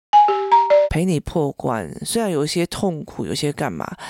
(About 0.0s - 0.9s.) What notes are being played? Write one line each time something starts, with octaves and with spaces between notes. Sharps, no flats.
G#5
G4
A#5
D5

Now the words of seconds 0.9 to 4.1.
陪你破关，虽然有一些痛苦，有些干嘛，